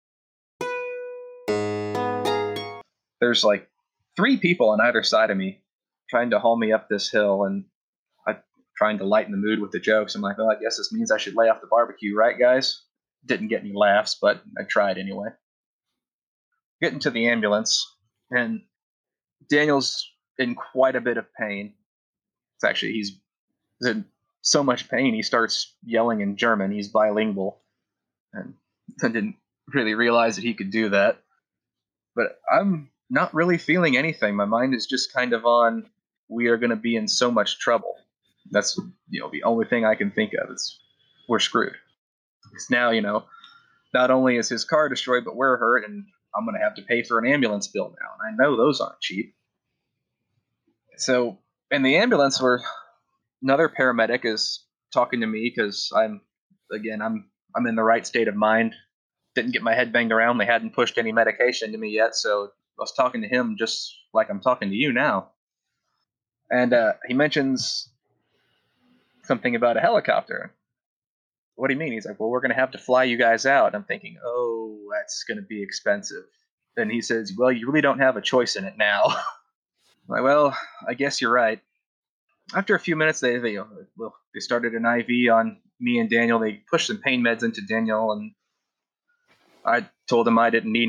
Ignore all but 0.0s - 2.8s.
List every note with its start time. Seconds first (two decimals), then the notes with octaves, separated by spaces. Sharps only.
0.61 B4
1.48 G#2
1.95 B3
2.25 G#4 F5 A#5
2.56 C#6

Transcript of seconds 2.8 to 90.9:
there's like three people on either side of me trying to haul me up this hill and I'm trying to lighten the mood with the jokes. I'm like, well, I guess this means I should lay off the barbecue, right, guys? Didn't get any laughs, but I tried anyway. Getting to the ambulance, and Daniel's in quite a bit of pain. It's actually he's in so much pain he starts yelling in German. He's bilingual, and I didn't really realize that he could do that. But I'm not really feeling anything. My mind is just kind of on we are going to be in so much trouble. That's you know the only thing I can think of is we're screwed. Because now you know not only is his car destroyed, but we're hurt, and I'm going to have to pay for an ambulance bill now, and I know those aren't cheap. So in the ambulance, where another paramedic is talking to me because I'm again I'm I'm in the right state of mind. Didn't get my head banged around. They hadn't pushed any medication to me yet, so I was talking to him just like I'm talking to you now, and uh, he mentions something about a helicopter. What do you mean? He's like, well, we're going to have to fly you guys out. I'm thinking, oh, that's going to be expensive. And he says, well, you really don't have a choice in it now. like, well, I guess you're right. After a few minutes, they they, well, they started an IV on me and Daniel. They pushed some pain meds into Daniel, and I told him I didn't need